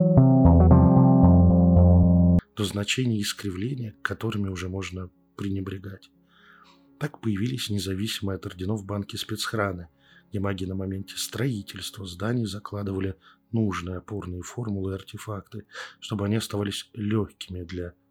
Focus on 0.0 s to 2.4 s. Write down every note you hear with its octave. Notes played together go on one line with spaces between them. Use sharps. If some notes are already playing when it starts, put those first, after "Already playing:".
Already playing: E3 F#3
C3
E2
F#3
C3 F3 G3
C3
F2
F2
F2
F2